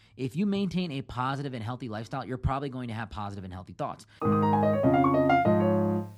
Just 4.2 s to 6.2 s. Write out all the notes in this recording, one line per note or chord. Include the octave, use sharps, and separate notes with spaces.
G#2 D#3 D#6
D#6
A#5
G#5
D#5
C#5
F2 C#3 F3 D#5
F5
C#6
D#5
F5
G#2 F3 D#5
C#5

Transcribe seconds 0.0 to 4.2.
If you maintain a positive and healthy lifestyle, you're probably going to have positive and healthy thoughts